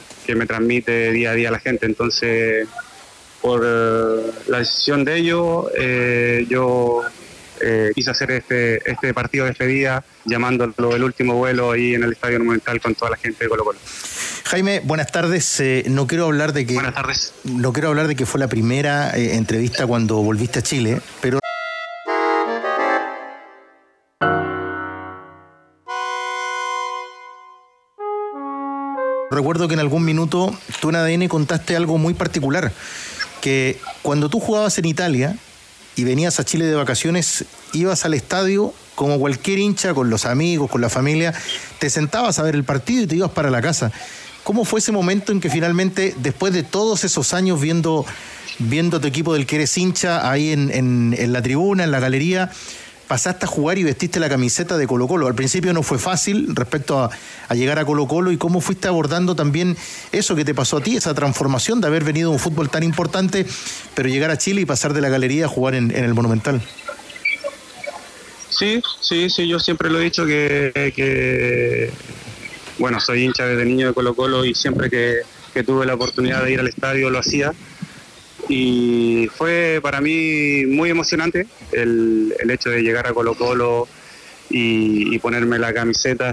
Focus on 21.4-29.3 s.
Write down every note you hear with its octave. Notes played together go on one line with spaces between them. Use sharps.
E5 F5
E4 F#4 G#4 A#4 A#5 C6
A#3 D5
G4 C#5 D#5
C#4 E4 G4 A4 C5 D5
F#2 D#3 F5 E6 F#6
F#4 B4 C6
G#4
C#4
C5